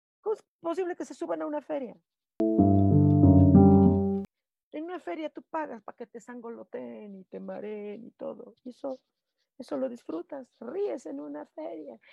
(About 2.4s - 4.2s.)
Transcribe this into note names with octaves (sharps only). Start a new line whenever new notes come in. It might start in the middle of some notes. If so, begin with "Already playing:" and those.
Already playing: A3 E4
G2
D3
F#2
G3
G3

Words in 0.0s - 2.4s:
es posible que se suban a una feria?